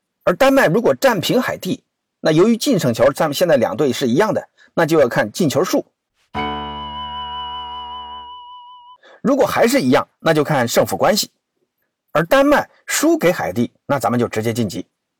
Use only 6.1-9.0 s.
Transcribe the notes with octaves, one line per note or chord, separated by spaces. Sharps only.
D2 F#5 B5 C#7